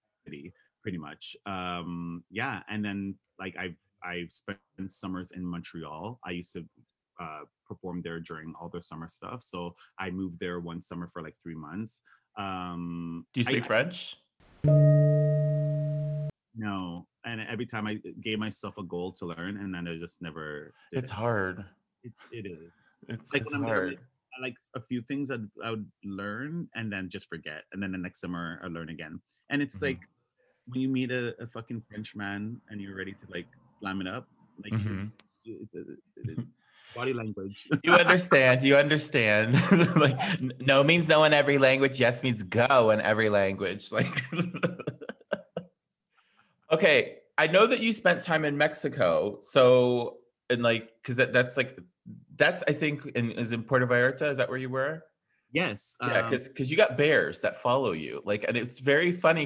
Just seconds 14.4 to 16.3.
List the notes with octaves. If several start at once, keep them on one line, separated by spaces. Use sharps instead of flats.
D3 D#5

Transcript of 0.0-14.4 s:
city pretty much. Um yeah, and then like I've I've spent summers in Montreal. I used to uh perform there during all their summer stuff. So I moved there one summer for like three months. Um Do you I- speak French?